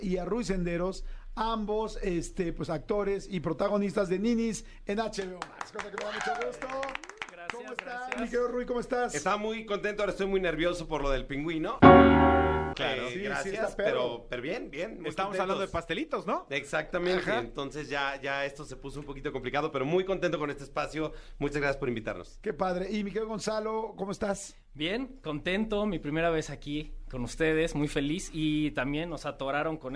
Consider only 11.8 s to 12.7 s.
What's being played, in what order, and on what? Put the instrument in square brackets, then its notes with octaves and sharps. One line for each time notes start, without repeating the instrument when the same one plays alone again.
[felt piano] D#2 C#4 F#4 C#5 C#6